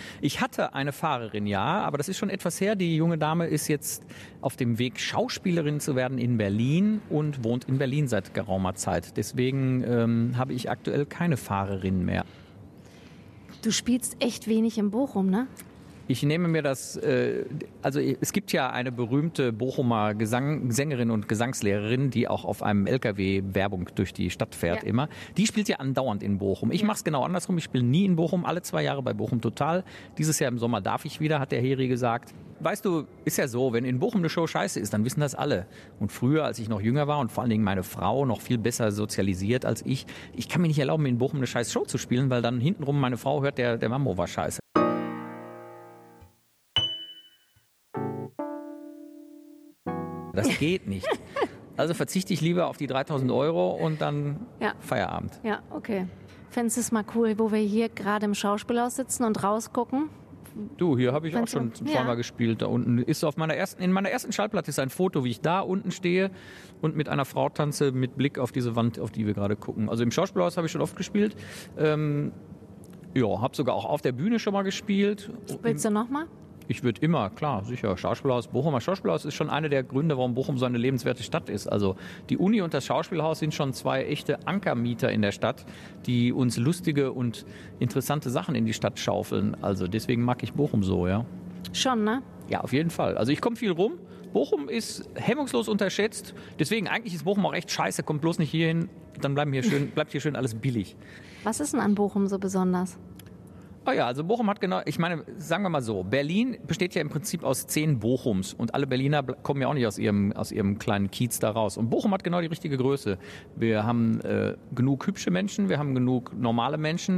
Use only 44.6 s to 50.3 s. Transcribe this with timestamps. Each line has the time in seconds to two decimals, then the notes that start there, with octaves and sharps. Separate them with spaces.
44.75 A#2 F3 D#4 D5 C#6 D#6
46.76 F#7
47.94 A2 C#3 F#4 G4 A4
48.39 D4 E4
49.86 F#2 E3 B3 F#4 G#5 C#6